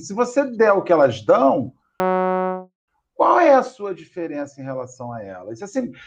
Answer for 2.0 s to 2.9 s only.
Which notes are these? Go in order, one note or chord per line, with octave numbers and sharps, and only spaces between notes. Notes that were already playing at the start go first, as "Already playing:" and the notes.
Already playing: F#3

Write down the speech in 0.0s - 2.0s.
Se você der o que elas dão,